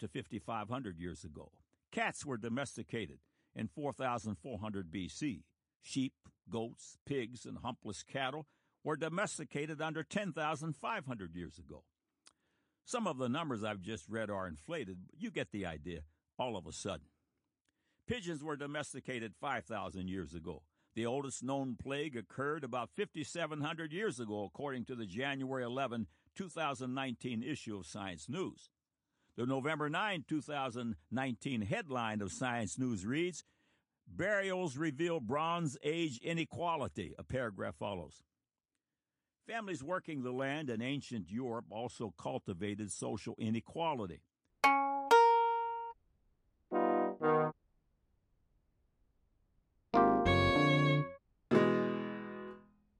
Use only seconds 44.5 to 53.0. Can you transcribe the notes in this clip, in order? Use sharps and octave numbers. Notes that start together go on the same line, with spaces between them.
C#4
A#4
G3 B3 D#4 F4
B2 D#3
G#1 A#3 F4 G4
F#1 F2 C#5
D3
B2 E3 G#3